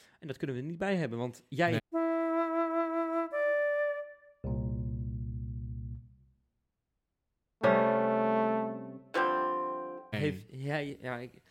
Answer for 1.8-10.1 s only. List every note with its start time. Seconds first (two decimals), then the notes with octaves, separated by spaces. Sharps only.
1.93 E4
3.32 D5
4.44 C2 A#2
7.63 C3 G3 A3 C#4
9.14 D3 F3 G3 C4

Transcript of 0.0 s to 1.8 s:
En dat kunnen we er niet bij hebben. Want jij, Nee.